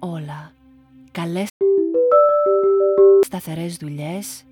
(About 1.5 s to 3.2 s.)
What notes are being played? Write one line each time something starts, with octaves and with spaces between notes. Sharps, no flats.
G4
E4
B4
D5 E6
D5
G4
G4
D5
G4